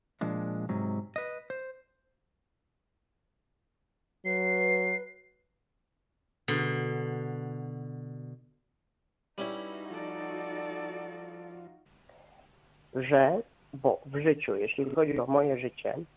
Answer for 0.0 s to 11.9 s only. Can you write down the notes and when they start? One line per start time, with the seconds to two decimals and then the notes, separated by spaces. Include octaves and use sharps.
0.21 A#2 F3 G#3 D4
0.69 G#2 C3 F#3
1.16 B4 D#5
1.50 C5
4.25 F#3 B4 C7
6.48 B2 D3
9.38 G3 C#4 D#4 E4 F#4 B4 E5
9.90 F3 F4 A4 D5